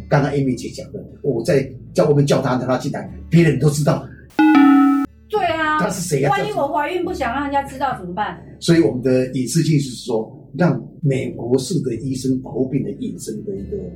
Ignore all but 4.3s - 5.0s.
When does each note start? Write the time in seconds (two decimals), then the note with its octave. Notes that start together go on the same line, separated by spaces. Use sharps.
4.39 D#4
4.55 C#4